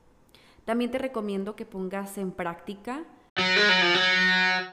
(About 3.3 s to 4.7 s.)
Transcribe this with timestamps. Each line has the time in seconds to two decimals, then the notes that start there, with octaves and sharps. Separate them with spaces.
3.38 F#3
3.56 G#3
3.69 F#3
3.81 F3
3.94 F#3